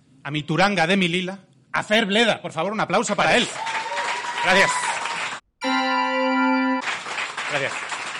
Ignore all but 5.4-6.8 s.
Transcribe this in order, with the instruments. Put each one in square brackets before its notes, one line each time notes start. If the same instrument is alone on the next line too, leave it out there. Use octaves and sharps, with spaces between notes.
[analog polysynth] C4 C5 A5 B5 F6 D7